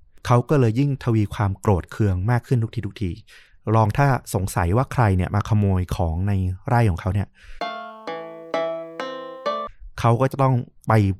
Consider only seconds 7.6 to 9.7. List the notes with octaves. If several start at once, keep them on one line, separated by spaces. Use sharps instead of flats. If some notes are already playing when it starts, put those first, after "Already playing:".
A3 F5
E3
E3 E5
C4
A3 D5